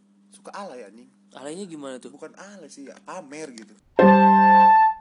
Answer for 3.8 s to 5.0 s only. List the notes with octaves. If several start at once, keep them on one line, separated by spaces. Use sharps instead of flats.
G3 C5 A5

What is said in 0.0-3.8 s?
suka alay anjing. Alainya gimana tuh? Bukan alay sih ya pamer gitu.